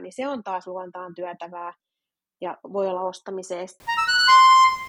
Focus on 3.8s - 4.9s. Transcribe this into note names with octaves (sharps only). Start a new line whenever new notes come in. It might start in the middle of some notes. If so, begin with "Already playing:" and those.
A#5
E6
F#6
F#6
C6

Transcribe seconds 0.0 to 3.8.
niin se on taas luontaan työtävää ja voi olla ostamisen.